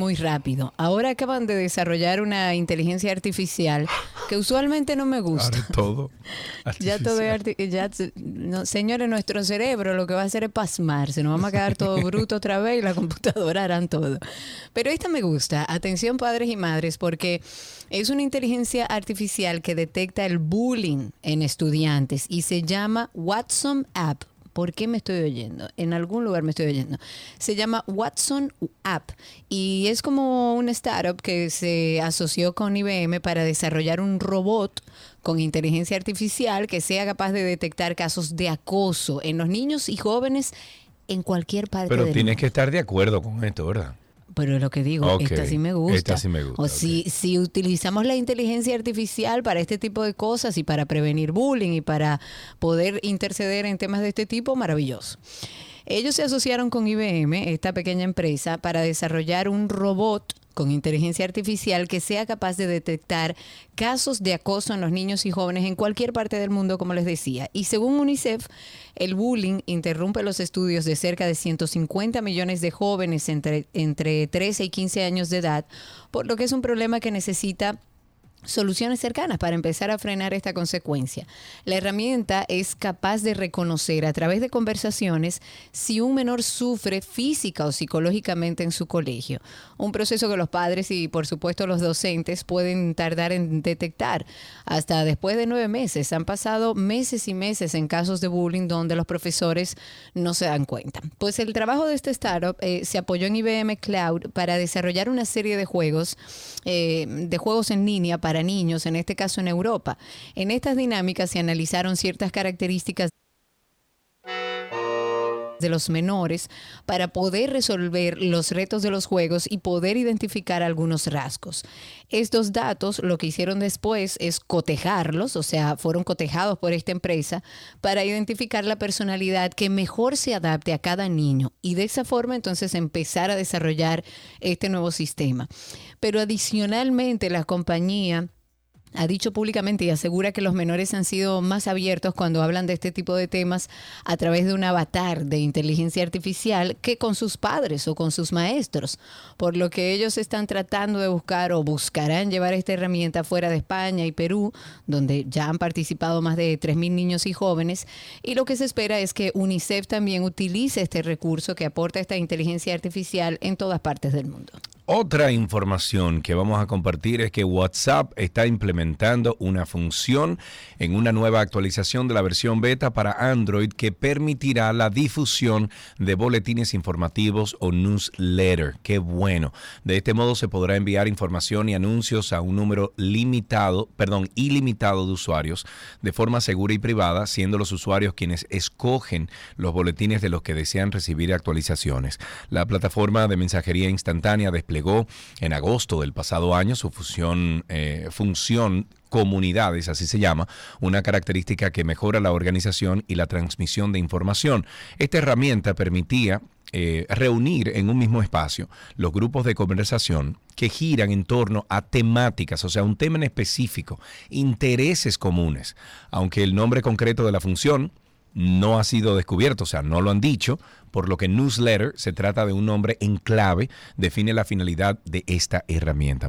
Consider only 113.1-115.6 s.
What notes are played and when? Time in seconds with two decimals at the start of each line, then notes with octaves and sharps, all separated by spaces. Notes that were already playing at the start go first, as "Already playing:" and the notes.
114.27 F#3 A4 B4 F#5
114.72 A#2 G#3 D5 A#5
115.21 D5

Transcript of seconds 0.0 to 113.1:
muy rápido. Ahora acaban de desarrollar una inteligencia artificial que usualmente no me gusta. Ahora todo. Ya todo es ya, no, señores, nuestro cerebro lo que va a hacer es pasmarse, nos vamos a quedar todo bruto otra vez y la computadora harán todo. Pero esta me gusta, atención padres y madres, porque es una inteligencia artificial que detecta el bullying en estudiantes y se llama Watson App. ¿Por qué me estoy oyendo? En algún lugar me estoy oyendo. Se llama Watson App y es como una startup que se asoció con IBM para desarrollar un robot con inteligencia artificial que sea capaz de detectar casos de acoso en los niños y jóvenes en cualquier parte Pero del tienes mundo. que estar de acuerdo con esto, ¿verdad? Pero es lo que digo, esta sí me gusta. esta sí me gusta, O si, si utilizamos la inteligencia artificial para este tipo de cosas y para prevenir bullying y para poder interceder en temas de este tipo, maravilloso. Ellos se asociaron con IBM, esta pequeña empresa, para desarrollar un robot con inteligencia artificial que sea capaz de detectar casos de acoso en los niños y jóvenes en cualquier parte del mundo, como les decía. Y según UNICEF, el bullying interrumpe los estudios de cerca de 150 millones de jóvenes entre, entre 13 y 15 años de edad, por lo que es un problema que necesita soluciones cercanas para empezar a frenar esta consecuencia. La herramienta es capaz de reconocer a través de conversaciones si un menor sufre física o psicológicamente en su colegio. Un proceso que los padres y por supuesto los docentes pueden tardar en detectar. Hasta después de nueve meses. Han pasado meses y meses en casos de bullying donde los profesores no se dan cuenta. Pues el trabajo de este startup eh, se apoyó en IBM Cloud para desarrollar una serie de juegos, eh, de juegos en línea para niños, en este caso en Europa. En estas dinámicas se analizaron ciertas características